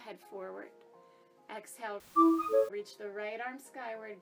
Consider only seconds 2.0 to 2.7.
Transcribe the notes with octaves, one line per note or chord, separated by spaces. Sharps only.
E4 D6
D#6
A4 C#5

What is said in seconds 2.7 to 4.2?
reach the right arm skyward,